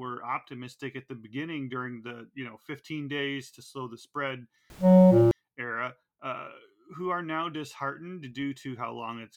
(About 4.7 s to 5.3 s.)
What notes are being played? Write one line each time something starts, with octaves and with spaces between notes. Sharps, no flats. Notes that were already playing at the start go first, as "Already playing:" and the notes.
F#3
A#2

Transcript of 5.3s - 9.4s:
era, uh, who are now disheartened due to how long it's